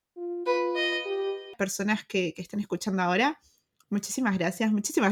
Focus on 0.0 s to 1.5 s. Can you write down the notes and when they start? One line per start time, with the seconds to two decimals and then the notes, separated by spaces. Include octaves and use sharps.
0.17 F4
0.46 F4 B4
0.76 D#5
1.06 G4